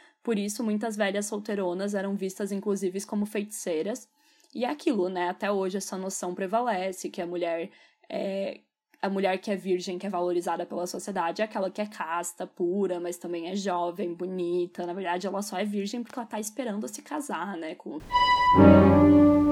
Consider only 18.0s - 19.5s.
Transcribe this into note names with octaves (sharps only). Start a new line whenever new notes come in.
B5
F#2 D#3 F3 G3 C#4 D#4
D4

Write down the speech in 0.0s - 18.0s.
Por isso, muitas velhas solteironas eram vistas inclusive como feiticeiras. E é aquilo, né? Até hoje essa noção prevalece que a mulher é a mulher que é virgem, que é valorizada pela sociedade, é aquela que é casta, pura, mas também é jovem, bonita. Na verdade, ela só é virgem porque ela tá esperando se casar, né, com o